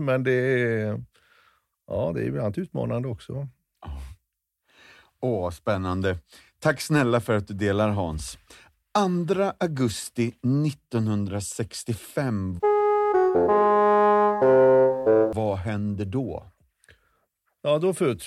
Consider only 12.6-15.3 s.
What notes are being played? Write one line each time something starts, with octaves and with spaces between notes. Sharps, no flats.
G#4
F#4
F2
G#3
C3
A2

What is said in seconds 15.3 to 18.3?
vad hände då? Ja, då föds